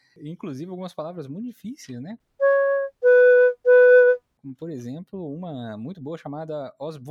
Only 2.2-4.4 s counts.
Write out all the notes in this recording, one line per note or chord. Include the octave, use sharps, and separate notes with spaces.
C#5
B4
B4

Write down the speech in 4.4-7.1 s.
Como, por exemplo, uma muito boa chamada